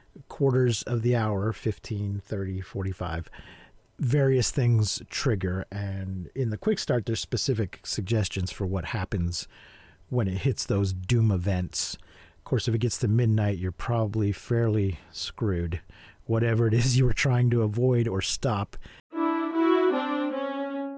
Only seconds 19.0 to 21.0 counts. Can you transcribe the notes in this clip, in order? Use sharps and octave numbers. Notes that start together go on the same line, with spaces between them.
D4 E4
E4 F#4
C4 D4
C#4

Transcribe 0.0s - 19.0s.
quarters of the hour 15 30 45 various things trigger and in the quick start there's specific suggestions for what happens when it hits those doom events course, if it gets to midnight, you're probably fairly screwed. Whatever it is you were trying to avoid or stop